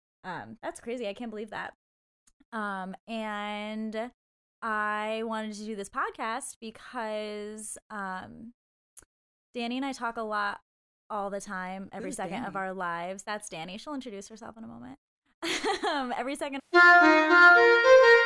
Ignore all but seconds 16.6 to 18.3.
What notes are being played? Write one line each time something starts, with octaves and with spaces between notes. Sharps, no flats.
F4
D#4
F4
A#4
C5
A#4